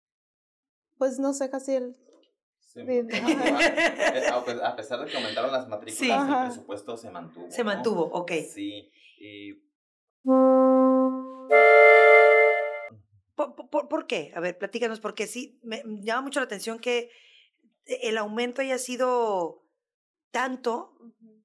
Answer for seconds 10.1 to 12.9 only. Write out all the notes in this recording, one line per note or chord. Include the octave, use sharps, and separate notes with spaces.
C4
A4 D5 D#5 F5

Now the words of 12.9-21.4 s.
¿Por, por, ¿Por, qué? A ver, platícanos, porque sí, me llama mucho la atención que el aumento haya sido tanto uh -huh.